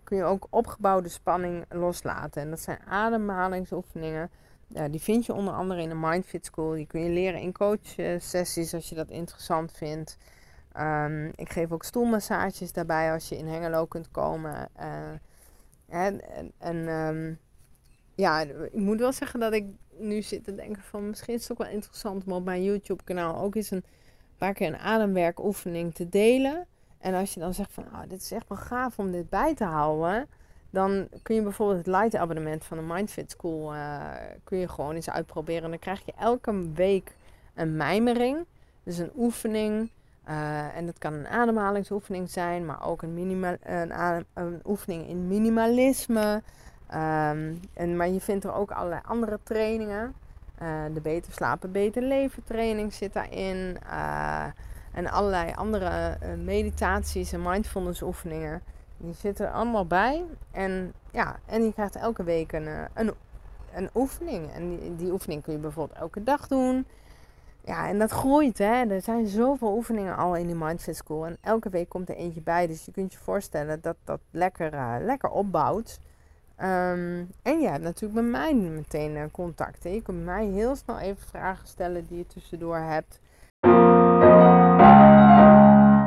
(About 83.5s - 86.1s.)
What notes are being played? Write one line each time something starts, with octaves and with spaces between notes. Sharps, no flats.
F2 F3 A#3
F2 F3 A#3 D#5
F#5
F#5
C#2 C#3 G#3 F5
D#5
F#5
F5
C#2 C#3 G#3 D#5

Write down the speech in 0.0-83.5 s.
kun je ook opgebouwde spanning loslaten. En dat zijn ademhalingsoefeningen. Die vind je onder andere in de Mindfit School. Die kun je leren in coachsessies als je dat interessant vindt. Um, ik geef ook stoelmassages daarbij als je in Hengelo kunt komen. Uh, en en um, ja, ik moet wel zeggen dat ik nu zit te denken van misschien is het ook wel interessant om op mijn YouTube kanaal ook eens een paar keer een ademwerkoefening te delen. En als je dan zegt van, oh, dit is echt wel gaaf om dit bij te houden. Dan kun je bijvoorbeeld het light abonnement van de Mindfit School uh, kun je gewoon eens uitproberen. En dan krijg je elke week een mijmering. Dus een oefening. Uh, en dat kan een ademhalingsoefening zijn, maar ook een, een, een oefening in minimalisme. Um, en, maar je vindt er ook allerlei andere trainingen. Uh, de Beter Slapen, Beter Leven training zit daarin. Uh, en allerlei andere uh, meditaties en mindfulness oefeningen. Die zitten er allemaal bij. En ja, en je krijgt elke week een, eh, een, een oefening. En die, die oefening kun je bijvoorbeeld elke dag doen. Ja, en dat groeit hè. Er zijn zoveel oefeningen al in die Mindfit School. En elke week komt er eentje bij. Dus je kunt je voorstellen dat dat lekker, lekker opbouwt. Um, en je hebt natuurlijk met mij meteen uh, contacten. Je kunt mij heel snel even vragen stellen die je tussendoor hebt.